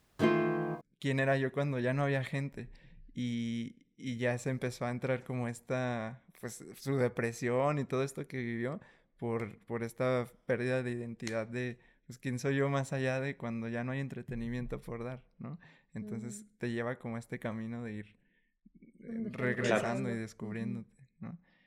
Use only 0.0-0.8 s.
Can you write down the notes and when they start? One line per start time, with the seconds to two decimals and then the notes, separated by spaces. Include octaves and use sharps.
0.19 D#3 E3 A3 D#4 F4